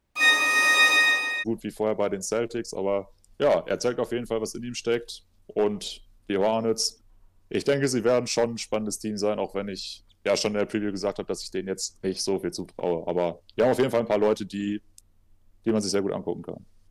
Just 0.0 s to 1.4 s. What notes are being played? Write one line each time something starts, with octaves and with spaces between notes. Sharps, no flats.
D#6 A#6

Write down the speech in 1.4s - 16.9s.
gut wie vorher bei den Celtics, aber ja, er zeigt auf jeden Fall, was in ihm steckt. Und die Hornets, ich denke, sie werden schon ein spannendes Team sein, auch wenn ich ja schon in der Preview gesagt habe, dass ich denen jetzt nicht so viel zutraue. Aber ja, auf jeden Fall ein paar Leute, die, die man sich sehr gut angucken kann.